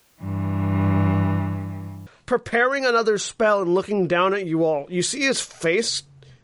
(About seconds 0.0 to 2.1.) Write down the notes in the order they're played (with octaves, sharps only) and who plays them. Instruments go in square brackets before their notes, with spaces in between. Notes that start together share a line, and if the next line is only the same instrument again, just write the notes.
[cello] G2 E3